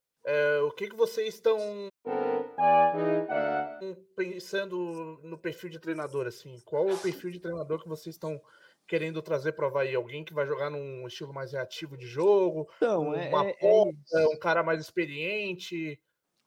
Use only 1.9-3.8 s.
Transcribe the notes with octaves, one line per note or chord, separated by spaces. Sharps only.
G1 B3 C4 A4 A#4
E2 D5 G#5
E3 D#4 G#4
D2 A#3 D5 E5 F#5